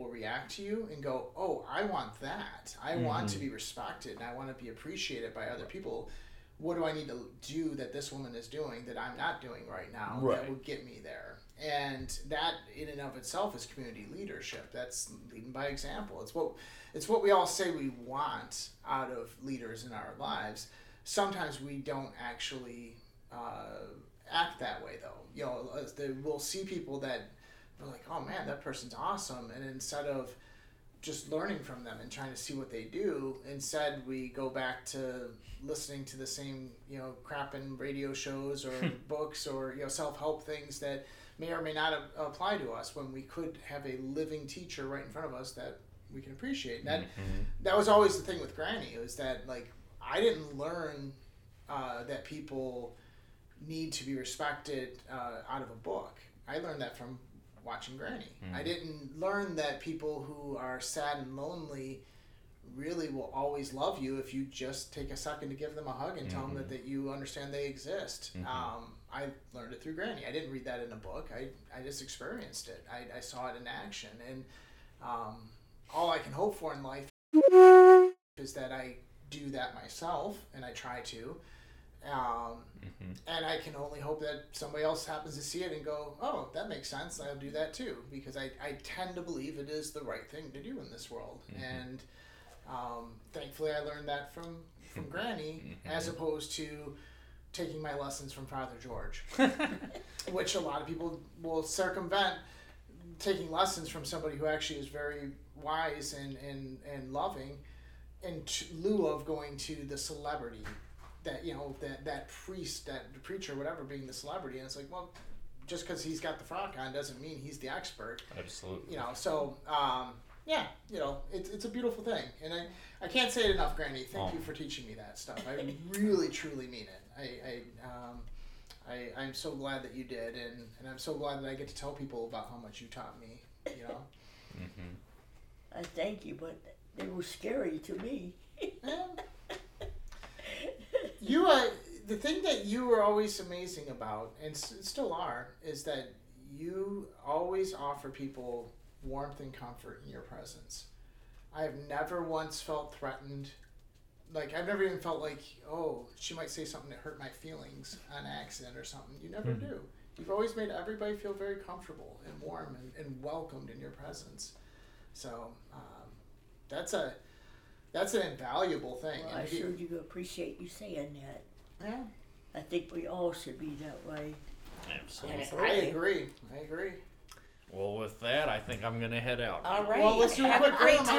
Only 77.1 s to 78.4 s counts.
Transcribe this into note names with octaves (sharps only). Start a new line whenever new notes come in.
D#4
C#5
F#4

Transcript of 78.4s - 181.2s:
is that I do that myself, and I try to. Um, And I can only hope that somebody else happens to see it and go, oh, that makes sense. I'll do that too. Because I, I tend to believe it is the right thing to do in this world. And um, thankfully, I learned that from, from Granny as opposed to taking my lessons from Father George, which a lot of people will circumvent taking lessons from somebody who actually is very wise and, and, and loving in t- lieu of going to the celebrity that you know that that priest that preacher whatever being the celebrity and it's like well just because he's got the frock on doesn't mean he's the expert Absolutely. you know so um, yeah you know it's, it's a beautiful thing and I, I can't say it enough granny thank Oh. you for teaching me that stuff i really truly mean it i, I um, I, I'm so glad that you did, and, and I'm so glad that I get to tell people about how much you taught me. You know, I thank you, but they were scary to me. You uh, the thing that you were always amazing about, and s- still are, is that you always offer people warmth and comfort in your presence. I have never once felt threatened. Like I've never even felt like, oh, she might say something that hurt my feelings on accident or something. You never do. You've always made everybody feel very comfortable and warm and, and welcomed in your presence. So um, that's a that's an invaluable thing. Well, I sure do appreciate you saying that. yeah, I think we all should be that way. Absolutely. I Absolutely. agree. I agree. Well, with that, I think I'm gonna head out. All right. Well, let's do a Have quick a great prayer,